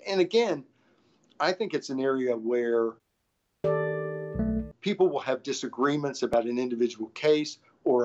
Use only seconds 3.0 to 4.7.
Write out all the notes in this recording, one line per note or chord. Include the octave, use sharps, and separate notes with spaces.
D#3 G4 A4 D5
B1 A3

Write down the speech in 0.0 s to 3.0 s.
and again, I think it's an area where